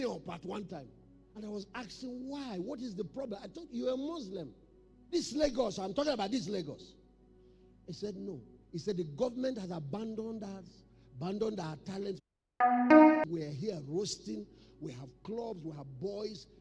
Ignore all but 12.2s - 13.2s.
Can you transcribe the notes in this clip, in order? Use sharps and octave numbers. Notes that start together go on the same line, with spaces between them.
B3
D#4